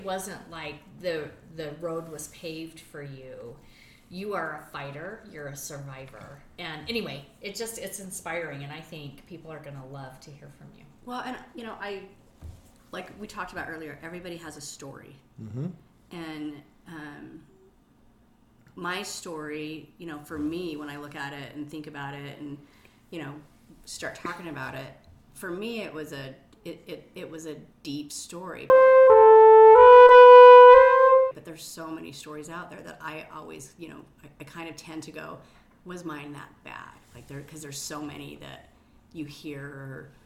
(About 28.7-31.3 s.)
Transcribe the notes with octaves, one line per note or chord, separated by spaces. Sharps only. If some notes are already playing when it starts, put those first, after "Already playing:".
Already playing: C5
A4
B4
B4
C5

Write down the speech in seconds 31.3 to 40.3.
But there's so many stories out there that I always, you know, I, I kind of tend to go, was mine that bad? Like there, because there's so many that you hear